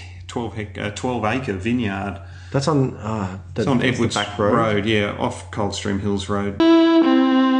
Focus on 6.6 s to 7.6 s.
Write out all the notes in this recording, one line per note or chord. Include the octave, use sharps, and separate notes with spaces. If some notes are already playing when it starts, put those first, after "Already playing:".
Already playing: E4
C4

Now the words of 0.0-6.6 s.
12, hec- uh, 12 acre vineyard. That's on uh, the, It's on Edwards back road. road. yeah, off Coldstream Hills Road.